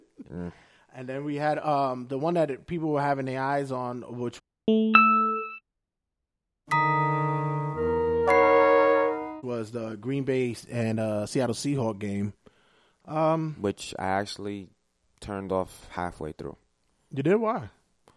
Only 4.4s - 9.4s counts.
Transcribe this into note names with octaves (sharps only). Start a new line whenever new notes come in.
A3
E6
D3 D#3 A#5 D#6 B6
E2 A#4
D#4 C#5 F#5 B5 C7